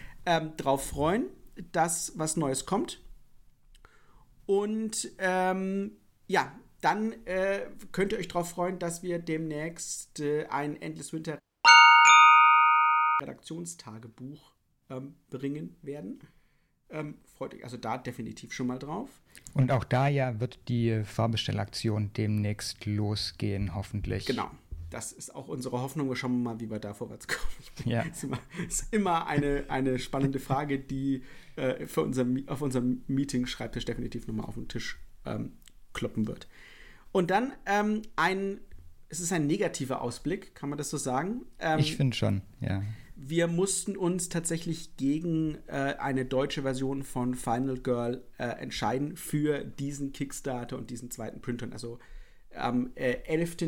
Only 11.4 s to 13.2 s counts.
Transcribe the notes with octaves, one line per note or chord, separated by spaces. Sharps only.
A#5 D#6 F6 F#6 C#7 F7
D#6 D7 D#7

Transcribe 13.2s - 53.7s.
Redaktionstagebuch ähm, bringen werden. Ähm, freut euch also da definitiv schon mal drauf. Und auch da ja wird die Vorbestellaktion demnächst losgehen, hoffentlich. Genau. Das ist auch unsere Hoffnung. Wir schauen mal, wie wir da vorwärts kommen. Ja. ist immer, ist immer eine, eine spannende Frage, die äh, für unser, auf unserem Meeting-Schreibtisch definitiv nochmal auf den Tisch ähm, kloppen wird. Und dann ähm, ein, es ist ein negativer Ausblick, kann man das so sagen? Ähm, ich finde schon, ja wir mussten uns tatsächlich gegen äh, eine deutsche Version von Final Girl äh, entscheiden für diesen Kickstarter und diesen zweiten Print. Also am äh, 11.